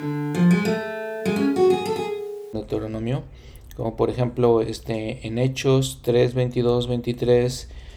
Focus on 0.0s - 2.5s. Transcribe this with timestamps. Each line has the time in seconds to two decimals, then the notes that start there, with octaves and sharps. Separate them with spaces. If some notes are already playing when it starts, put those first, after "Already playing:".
Already playing: D3
0.35 F3
0.51 G#3
0.65 A3
1.25 G#3
1.36 C#4
1.56 F#4
1.70 G#4
1.85 A4
1.96 G#4